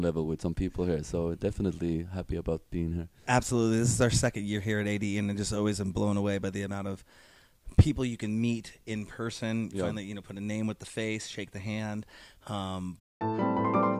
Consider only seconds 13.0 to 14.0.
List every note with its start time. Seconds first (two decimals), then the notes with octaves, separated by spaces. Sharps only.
13.21 A2 A5
13.38 G3 C4 B5
13.56 A2 B5
13.64 C6
13.74 G3 C4 D6
13.83 C6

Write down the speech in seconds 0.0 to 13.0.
level with some people here. So definitely happy about being here. Absolutely. This is our second year here at ADE, and I just always am blown away by the amount of people you can meet in person. Yeah. Finally, you know, put a name with the face, shake the hand. Um,